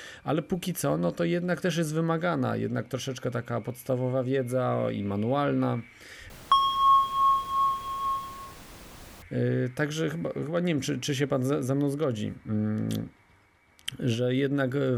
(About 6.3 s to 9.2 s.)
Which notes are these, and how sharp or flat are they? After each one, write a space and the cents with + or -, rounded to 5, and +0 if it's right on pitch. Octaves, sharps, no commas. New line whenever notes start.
C#6 -30